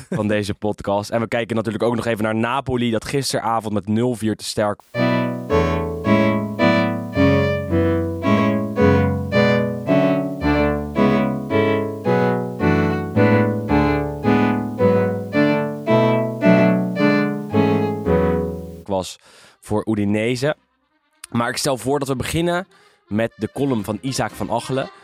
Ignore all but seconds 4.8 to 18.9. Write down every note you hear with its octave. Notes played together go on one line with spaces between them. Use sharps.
B2 F#3 B3 E4 D5
E2 D3 A3 C#5
A2 G#3 C#4 E4 C#5
A2 F#3 B3 E4 D5
F#2 C#3 G#3 C#4 D5
F#2 E3 B3
A2 G#3 C#4 E4 C#5
F#2 C#3 G#3 B3 C#5
B2 G#3 B3 D5
D3 F#3 C#4 E5
D2 D3 A3 D4 D5
C#3 G#3 B3 E4 C#5
G#2 G#3 C#4 E4 A4
B2 F#3 B3 G#4
F#2 E3 A3 D4 F#4
A2 G#3 B3 D4
D2 D3 A3 D4 G#4
A2 G#3 B3 D4 G#4
G#2 F#3 B3 B4
D3 A3 D4 D5
B2 A3 E4 E5
B2 F#3 A3 D4 E5
D3 G#3 D4 D5
G#2 E3 A3 C#4 G#4
E2 C#3 F#3 B3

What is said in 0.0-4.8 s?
van deze podcast. En we kijken natuurlijk ook nog even naar Napoli, dat gisteravond met 0-4 te sterk